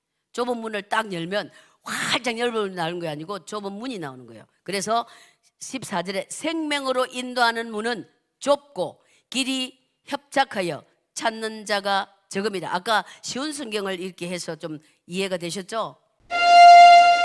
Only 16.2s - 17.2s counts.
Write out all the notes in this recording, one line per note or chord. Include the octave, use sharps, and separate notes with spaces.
F5